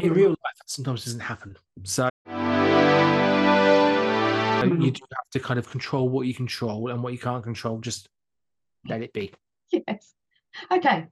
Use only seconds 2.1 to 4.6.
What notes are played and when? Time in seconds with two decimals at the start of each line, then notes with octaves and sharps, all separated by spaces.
2.25 G2 D3 B3 E4 G4
2.99 G3 D4 B4
3.75 A2 A3 G4